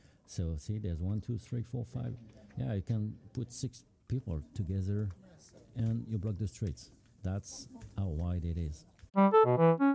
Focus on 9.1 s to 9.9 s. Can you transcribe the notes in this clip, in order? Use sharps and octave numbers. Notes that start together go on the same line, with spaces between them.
G3
A4
B2
E3
C#4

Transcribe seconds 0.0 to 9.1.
So see there's one two three four five. Yeah you can put six people together and you block the streets. That's how wide it is.